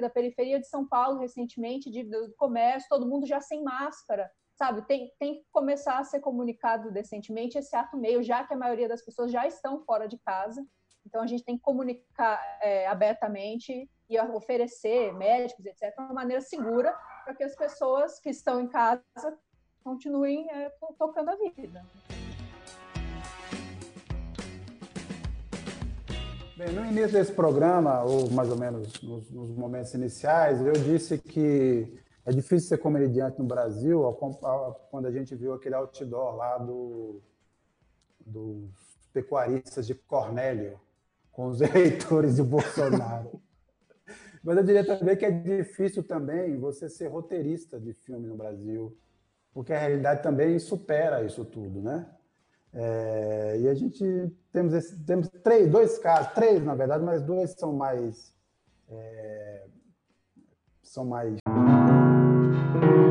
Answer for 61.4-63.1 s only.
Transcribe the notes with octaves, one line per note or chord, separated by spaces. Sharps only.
A2
B2
A2 C#3
C#3 E3
E3
D#3 F#3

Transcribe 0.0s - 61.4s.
da periferia de São Paulo recentemente, de, do comércio, todo mundo já sem máscara, sabe? Tem, tem que começar a ser comunicado decentemente esse ato meio, já que a maioria das pessoas já estão fora de casa. Então, a gente tem que comunicar é, abertamente e oferecer médicos, etc., de uma maneira segura para que as pessoas que estão em casa continuem é, tocando a vida. Bem, no início desse programa, ou mais ou menos nos, nos momentos iniciais, eu disse que é difícil ser comediante no Brasil quando a gente viu aquele outdoor lá do, dos pecuaristas de Cornélio, com os eleitores de Bolsonaro. Mas eu diria também que é difícil também você ser roteirista de filme no Brasil, porque a realidade também supera isso tudo, né? É, e a gente temos, esse, temos três, dois casos, três na verdade, mas dois são mais é, são mais